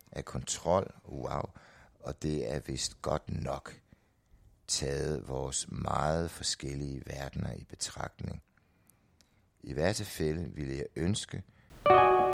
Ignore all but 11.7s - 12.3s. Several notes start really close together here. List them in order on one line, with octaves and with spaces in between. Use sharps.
D5 F#4 D#5 G#5